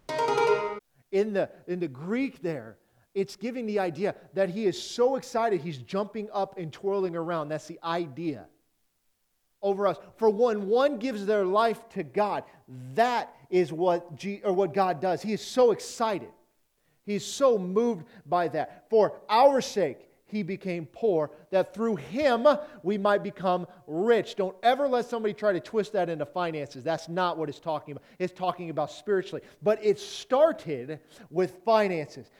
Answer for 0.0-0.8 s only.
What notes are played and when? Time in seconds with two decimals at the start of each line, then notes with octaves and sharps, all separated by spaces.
0.09 D#4
0.19 A#4
0.28 G#4
0.38 A#4
0.47 G#3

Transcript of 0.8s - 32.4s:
in the, in the Greek there, it's giving the idea that he is so excited he's jumping up and twirling around. That's the idea over us. For when one gives their life to God, that is what, G, or what God does. He is so excited. He's so moved by that. For our sake, he became poor, that through him we might become rich. Don't ever let somebody try to twist that into finances. That's not what it's talking about. It's talking about spiritually. But it started with finances.